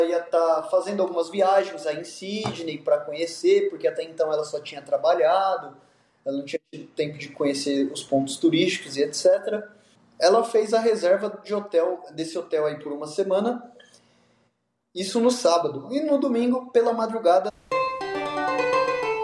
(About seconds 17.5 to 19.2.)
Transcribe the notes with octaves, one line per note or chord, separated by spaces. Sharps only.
C5
G4
D4
D4
F#4
C5
B4
C5
B4
A4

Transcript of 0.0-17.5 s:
ia estar tá fazendo algumas viagens aí em Sydney para conhecer, porque até então ela só tinha trabalhado, ela não tinha tido tempo de conhecer os pontos turísticos e etc. Ela fez a reserva de hotel desse hotel aí por uma semana Isso no sábado. E no domingo, pela madrugada,